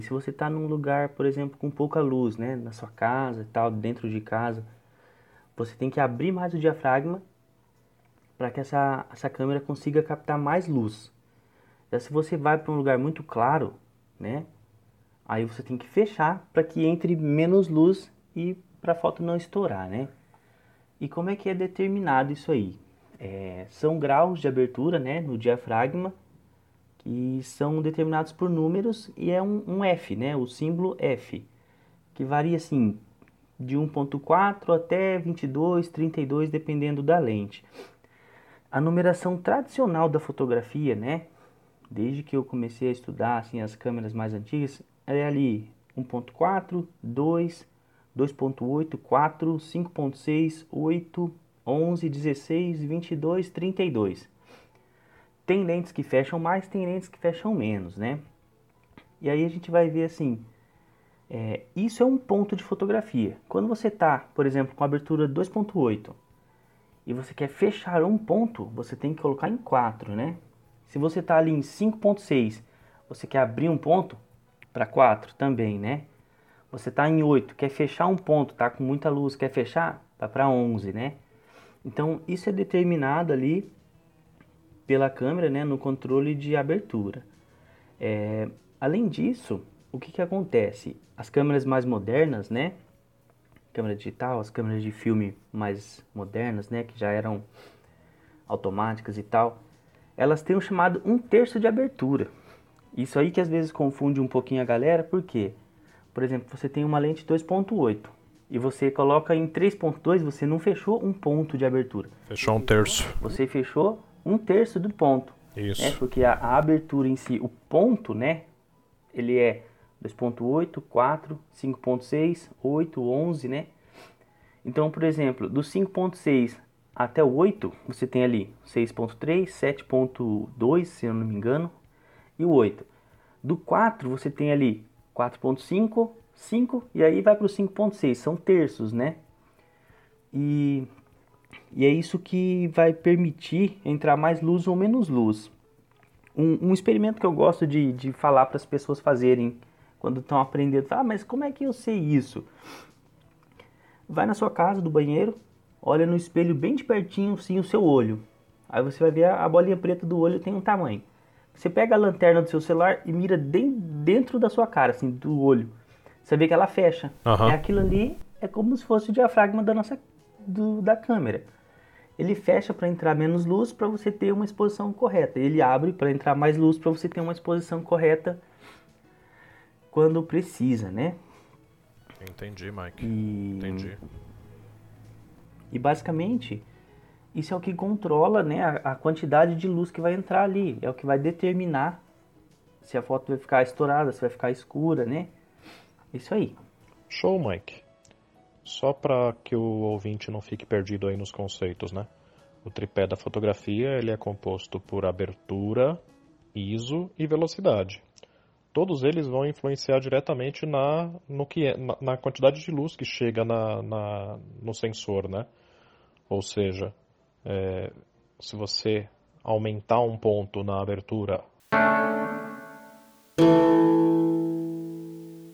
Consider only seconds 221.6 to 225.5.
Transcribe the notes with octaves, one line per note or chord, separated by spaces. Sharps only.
A3 C#4 D4
E3 A3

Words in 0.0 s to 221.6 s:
Se você está num lugar, por exemplo, com pouca luz, né? Na sua casa e tal, dentro de casa você tem que abrir mais o diafragma para que essa, essa câmera consiga captar mais luz. Já se você vai para um lugar muito claro, né? Aí você tem que fechar para que entre menos luz e para a foto não estourar, né? E como é que é determinado isso aí? É, são graus de abertura, né, no diafragma, que são determinados por números e é um, um F, né, o símbolo F, que varia assim de 1.4 até 22, 32, dependendo da lente. A numeração tradicional da fotografia, né? Desde que eu comecei a estudar assim as câmeras mais antigas, é ali 1.4, 2, 2.8, 4, 5.6, 8, 11, 16, 22, 32. Tem lentes que fecham mais, tem lentes que fecham menos, né? E aí a gente vai ver assim, é, isso é um ponto de fotografia. Quando você está, por exemplo, com abertura 2.8 e você quer fechar um ponto, você tem que colocar em 4, né? Se você está ali em 5.6, você quer abrir um ponto para 4 também, né? Você está em 8, quer fechar um ponto, tá com muita luz, quer fechar, tá para 11, né? Então, isso é determinado ali pela câmera, né, no controle de abertura. É, além disso, o que, que acontece? As câmeras mais modernas, né? Câmera digital, as câmeras de filme mais modernas, né? Que já eram automáticas e tal, elas têm o chamado um terço de abertura. Isso aí que às vezes confunde um pouquinho a galera, porque, por exemplo, você tem uma lente 2.8 e você coloca em 3.2, você não fechou um ponto de abertura. Fechou um terço. Você fechou um terço do ponto. Isso. Né? Porque a, a abertura em si, o ponto, né? Ele é 2.8, 4, 5.6, 8, 11, né? Então, por exemplo, do 5.6 até o 8, você tem ali 6.3, 7.2, se eu não me engano, e o 8. Do 4, você tem ali 4.5, 5 e aí vai para o 5.6, são terços, né? E, e é isso que vai permitir entrar mais luz ou menos luz. Um, um experimento que eu gosto de, de falar para as pessoas fazerem quando estão aprendendo, ah, mas como é que eu sei isso? Vai na sua casa, do banheiro, olha no espelho bem de pertinho, sim, o seu olho. Aí você vai ver a, a bolinha preta do olho tem um tamanho. Você pega a lanterna do seu celular e mira dentro da sua cara, assim, do olho. Você vê que ela fecha. Uhum. É aquilo ali, é como se fosse o diafragma da nossa do, da câmera. Ele fecha para entrar menos luz para você ter uma exposição correta. Ele abre para entrar mais luz para você ter uma exposição correta quando precisa, né? Entendi, Mike. E... Entendi. E basicamente, isso é o que controla né, a, a, quantidade de luz que vai entrar ali. É o que vai determinar se a foto vai ficar estourada, se vai ficar escura, né? Isso aí. Show, Mike. Só para que o ouvinte não fique perdido aí nos conceitos, né? O tripé da fotografia ele é composto por abertura, ISO e velocidade. Todos eles vão influenciar diretamente na, no que é, na, na quantidade de luz que chega na, na, no sensor, né? Ou seja, é, se você aumentar um ponto na abertura